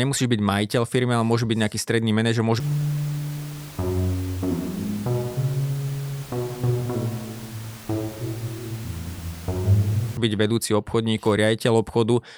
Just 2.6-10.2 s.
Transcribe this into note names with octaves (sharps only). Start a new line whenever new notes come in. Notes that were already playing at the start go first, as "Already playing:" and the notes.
Already playing: D3
F#2
F#2
E2
F#2
G#2
B2
C#3
B2
B2
B2
A2
A2
B2
A2
B2
A2
E2
F#2
E2
F#2
G#2
A2
B2